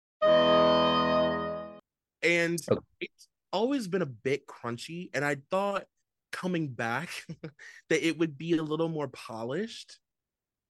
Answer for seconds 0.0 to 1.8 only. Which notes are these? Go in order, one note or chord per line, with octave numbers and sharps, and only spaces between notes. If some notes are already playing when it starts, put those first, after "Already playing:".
E2 G#3 D#5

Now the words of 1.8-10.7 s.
and okay. it's always been a bit crunchy. And I thought coming back that it would be a little more polished.